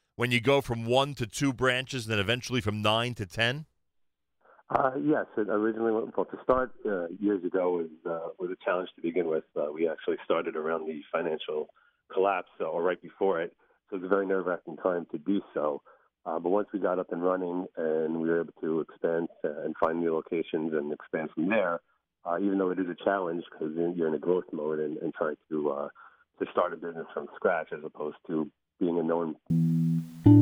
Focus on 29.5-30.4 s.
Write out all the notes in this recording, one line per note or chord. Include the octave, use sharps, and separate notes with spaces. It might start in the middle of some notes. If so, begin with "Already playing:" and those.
Already playing: E3 B3
A2 D4